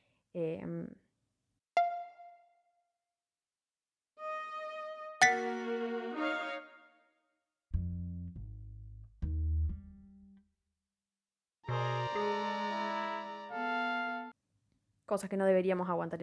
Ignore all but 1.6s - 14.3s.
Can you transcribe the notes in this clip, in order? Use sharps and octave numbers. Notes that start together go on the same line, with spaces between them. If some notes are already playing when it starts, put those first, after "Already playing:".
F5
D#5
A#3 F#4 F#5 A6 B6
D#4 C#5 F5
F2
G#1
D#2
G3
B2 G#4 A#4 C5 D5 A#5
G#3 G#4 A4
E4
B3 A4 F5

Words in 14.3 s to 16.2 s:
cosas que no deberíamos aguantar.